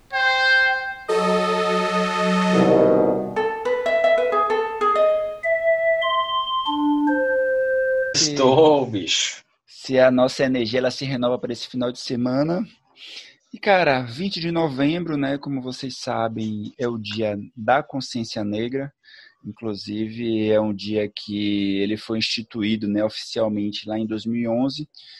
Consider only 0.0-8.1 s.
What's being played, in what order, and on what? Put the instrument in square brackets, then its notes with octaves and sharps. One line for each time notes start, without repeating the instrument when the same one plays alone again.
[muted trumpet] C5 [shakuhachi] G5
[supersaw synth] F#3 A4 D#5
[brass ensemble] C2 B2 D#3
[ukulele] A4
B4
E5
E5
B4
G#4
A4
G#4
D#5
[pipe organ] E5
C6
D4
C5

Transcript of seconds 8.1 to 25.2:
sextou, se, bicho. Se a nossa energia ela se renova para esse final de semana. E, cara, 20 de novembro, né, como vocês sabem, é o dia da consciência negra. Inclusive, é um dia que ele foi instituído né, oficialmente lá em 2011